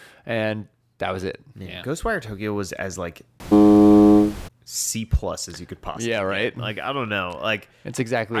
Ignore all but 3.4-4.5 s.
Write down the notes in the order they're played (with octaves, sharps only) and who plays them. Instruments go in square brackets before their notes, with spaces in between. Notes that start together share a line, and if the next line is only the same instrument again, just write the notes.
[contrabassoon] G#2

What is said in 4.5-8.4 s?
C plus as you could possibly. Yeah, get. right. Like I don't know. Like It's exactly.